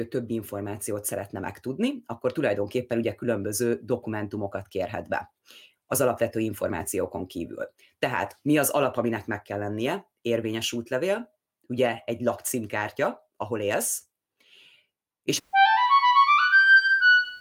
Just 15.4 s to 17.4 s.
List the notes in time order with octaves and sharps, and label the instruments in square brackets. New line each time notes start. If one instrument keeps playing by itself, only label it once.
[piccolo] G5
A5
B5
C#6
B5
C#6
D6
F#6
G6
F#6